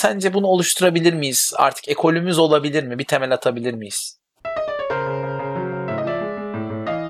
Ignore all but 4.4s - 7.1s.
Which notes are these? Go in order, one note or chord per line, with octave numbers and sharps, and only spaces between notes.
E5
D#5
D5
C#5
C#3 A#4 C5
C#3
C#3
C#3
F#3
C#3
A2 E5
D#5
F3 D5 E5
G#3
G#3
A2
A2
E3 D#5 F5